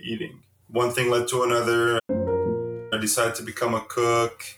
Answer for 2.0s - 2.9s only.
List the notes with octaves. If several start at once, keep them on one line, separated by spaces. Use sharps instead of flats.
F#2 C5
F3
A#4
A#2 F3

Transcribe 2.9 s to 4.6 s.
I decided to become a cook.